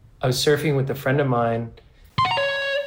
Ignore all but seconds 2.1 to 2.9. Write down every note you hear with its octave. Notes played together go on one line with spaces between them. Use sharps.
C6
F#5
A#5
C#5